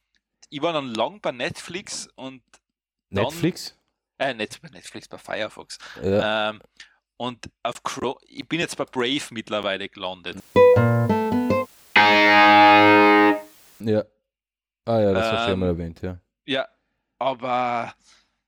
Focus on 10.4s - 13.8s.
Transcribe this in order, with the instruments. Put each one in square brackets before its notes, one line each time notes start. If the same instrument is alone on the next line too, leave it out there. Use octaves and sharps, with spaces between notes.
[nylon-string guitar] B4
A#2
A3
B3
C5
[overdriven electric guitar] D#4 G#4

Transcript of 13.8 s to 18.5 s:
ja. Ah ja, das hast du ja Ähm, mal erwähnt, ja. Ja, aber